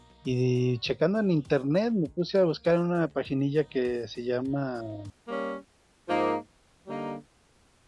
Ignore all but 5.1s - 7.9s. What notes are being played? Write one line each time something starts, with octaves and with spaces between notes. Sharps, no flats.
G3 A#3 C#4
G#2 F3 A#3 D#4
D3 G3 A#3 D#4